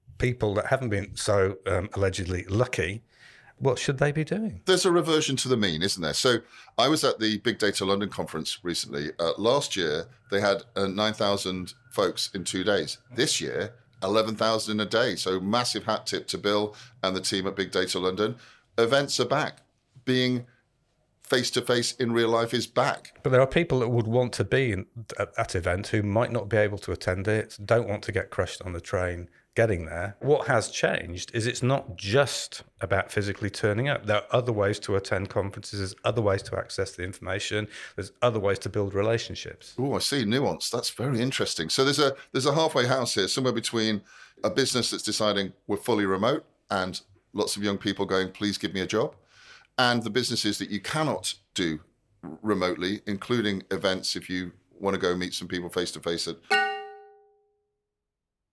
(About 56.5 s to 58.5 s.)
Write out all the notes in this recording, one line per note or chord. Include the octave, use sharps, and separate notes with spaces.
G#4 G5 F#6 A#6 F7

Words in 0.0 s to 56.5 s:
people that haven't been so um, allegedly lucky? What should they be doing? There's a reversion to the mean, isn't there? So I was at the Big Data London conference recently. Uh, last year, they had uh, 9,000 folks in two days. This year, 11,000 in a day. So massive hat tip to Bill and the team at Big Data London. Events are back, being face to face in real life is back. But there are people that would want to be in, at that event who might not be able to attend it, don't want to get crushed on the train getting there. What has changed is it's not just about physically turning up. There are other ways to attend conferences, there's other ways to access the information, there's other ways to build relationships. Oh, I see nuance. That's very interesting. So there's a there's a halfway house here, somewhere between a business that's deciding we're fully remote and lots of young people going, please give me a job, and the businesses that you cannot do remotely, including events if you want to go meet some people face to face at,